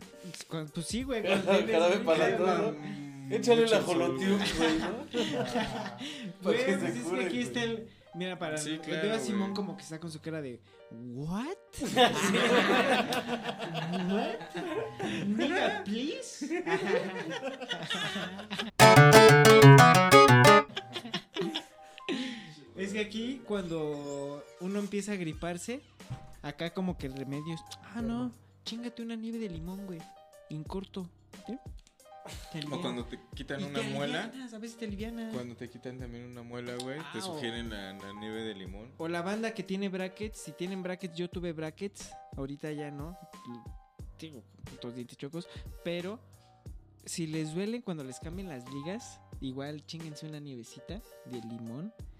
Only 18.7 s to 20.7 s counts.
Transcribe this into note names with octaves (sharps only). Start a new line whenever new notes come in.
F#3 A3 E4
D3
A3 E4 A4
D3
A3 C#4
C#3
E3 B3
F#3
C#4 G#4
B2
G#3 D4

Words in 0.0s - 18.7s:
Cuando- Pues sí, güey. Jarabe para todo. Échale la jolotium, güey. ¿no? Güey, pues es que aquí está el... Mira, para... Sí, veo claro, a Simón güey. como que está con su cara de... ¿What? ¿What? Nigga, please.